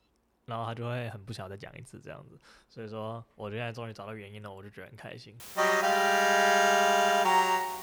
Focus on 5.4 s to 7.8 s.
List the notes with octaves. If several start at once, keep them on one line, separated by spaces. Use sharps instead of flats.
F#3 G3 D#5
G3 G#3 F5
F#3 G4 A#5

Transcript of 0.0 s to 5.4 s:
然后他就会很不想再讲一次这样子，所以说我现在终于找到原因了，我就觉得很开心。